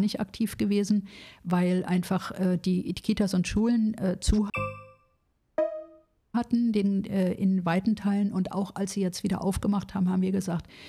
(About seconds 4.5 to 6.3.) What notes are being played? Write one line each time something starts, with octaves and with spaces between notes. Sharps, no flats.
G#1 C5 D6 E7
E4 D#5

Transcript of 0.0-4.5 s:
nicht aktiv gewesen, weil einfach äh, die, Kitas und Schulen äh, zu